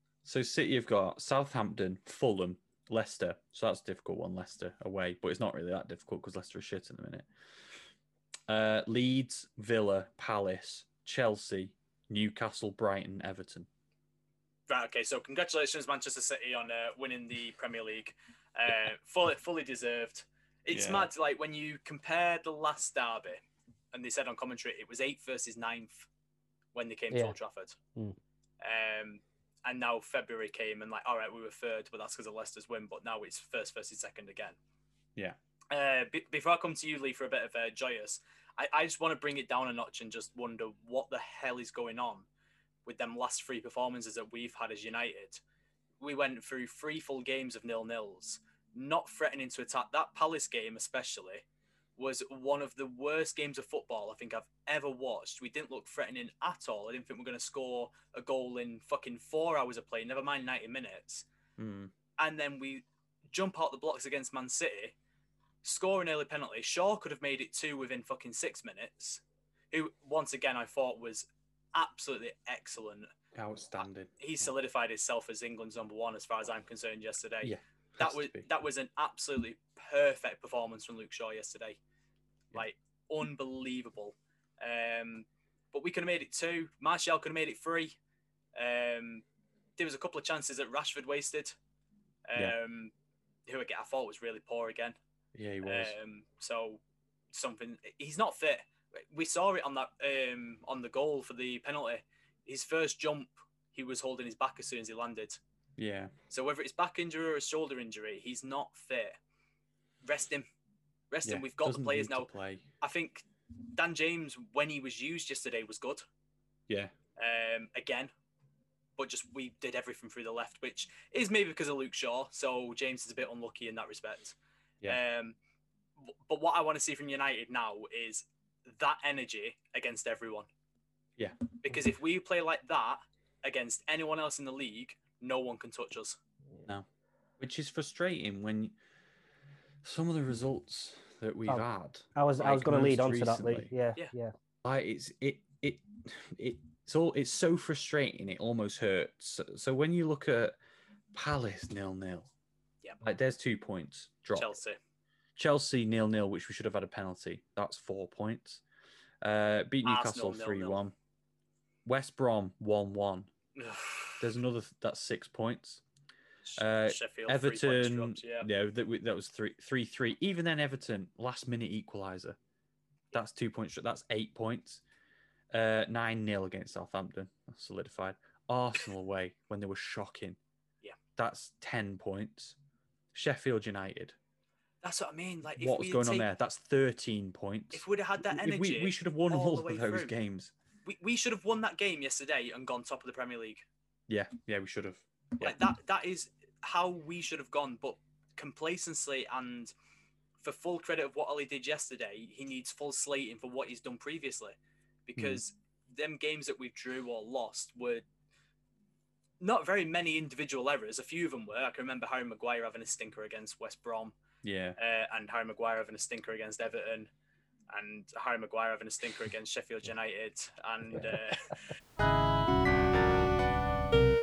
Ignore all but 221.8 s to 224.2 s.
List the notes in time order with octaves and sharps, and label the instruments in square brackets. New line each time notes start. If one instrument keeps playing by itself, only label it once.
[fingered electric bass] G#1 C#3 [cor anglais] E4 [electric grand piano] G#4 D#5 F#6
[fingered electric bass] D1 C2 C#4 [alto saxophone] F#4
[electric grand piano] G1 B6 [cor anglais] D4
[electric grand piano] F2 A#4 A6
B4 D5 F#5
[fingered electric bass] B1 C3 [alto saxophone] A#4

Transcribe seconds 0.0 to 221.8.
So City have got Southampton, Fulham, Leicester. So that's a difficult one, Leicester away, but it's not really that difficult because Leicester are shit in the minute. Uh, Leeds, Villa, Palace, Chelsea, Newcastle, Brighton, Everton. Right. Okay. So congratulations, Manchester City, on uh, winning the Premier League. Uh, fully, fully deserved. It's Yeah. mad. Like when you compare the last derby, and they said on commentary it was eighth versus ninth when they came to Yeah. Old Trafford. Mm. Um, and now February came and like, all right, we were third, but that's because of Leicester's win. But now it's first versus second again. Yeah. Uh, be- before I come to you, Lee, for a bit of uh, joyous, I, I just want to bring it down a notch and just wonder what the hell is going on with them last three performances that we've had as United. We went through three full games of nil nils, not threatening to attack. That Palace game, especially, was one of the worst games of football I think I've ever watched. We didn't look threatening at all. I didn't think we are going to score a goal in fucking four hours of play, never mind 90 minutes Hmm. and then we jump out the blocks against Man City, score an early penalty. Shaw could have made it two within fucking six minutes. Who, once again, I thought was absolutely excellent. Outstanding. He solidified himself as England's number one, as far as I'm concerned. Yesterday, Yeah. that was that was an absolutely perfect performance from Luke Shaw yesterday. Yeah. Like unbelievable. Um, but we could have made it two. Martial could have made it three. Um, there was a couple of chances that Rashford wasted. Yeah. Um, who again I thought was really poor again. Yeah, he was. Um, so something he's not fit. We saw it on that um, on the goal for the penalty. His first jump, he was holding his back as soon as he landed. yeah. So whether it's back injury or a shoulder injury, he's not fit. Rest him. Rest yeah. him. We've got the players now. Play. I think Dan James, when he was used yesterday, was good. Yeah. Um, again, but just we did everything through the left, which is maybe because of Luke Shaw. So James is a bit unlucky in that respect. Yeah. Um, but what I want to see from United now is that energy against everyone. Yeah. Because if we play like that against anyone else in the league, no one can touch us. No. Which is frustrating when some of the results that we've Oh. had, I was I was going to lead most on to that, Lee. Yeah, Yeah. yeah, like it's it it it it's all it's so frustrating. It almost hurts. So, so when you look at Palace nil nil, Yeah. like there's two points drop. Chelsea. Chelsea nil nil, which we should have had a penalty. That's four points. Uh, beat Newcastle three one. West Brom one one. There's another that's six points. Uh, Sheffield, three points Everton, dropped, yeah. yeah, that, that was three three three. Even then, Everton last minute equaliser. That's two points. That's eight points. Uh, nine 0 against Southampton. That's solidified. Arsenal away when they were shocking. Yeah. That's 10 points. Sheffield United. That's what I mean. Like, if What's going on there? That's 13 points. If we'd have had that energy, we, we should have won all all of those through. games. we, we should have won that game yesterday and gone top of the Premier League. Yeah, yeah, we should have. Yeah. Like that that is how we should have gone. But complacency and for full credit of what Ollie did yesterday, he needs full slating for what he's done previously. Because them games that we drew or lost were not very many individual errors. A few of them were. I can remember Harry Maguire having a stinker against West Brom, Yeah. uh, and Harry Maguire having a stinker against Everton, and Harry Maguire having a stinker against Sheffield United, and